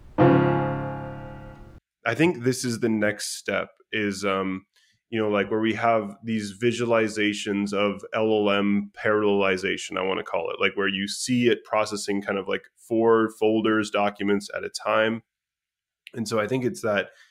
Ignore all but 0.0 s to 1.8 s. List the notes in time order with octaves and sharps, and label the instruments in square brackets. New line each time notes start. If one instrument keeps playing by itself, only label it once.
[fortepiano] G#2 C#3 F3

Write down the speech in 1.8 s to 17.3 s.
I think this is the next step is, um, you know, like where we have these visualizations of LLM parallelization, I want to call it, like where you see it processing kind of like four folders, documents at a time. And so I think it's that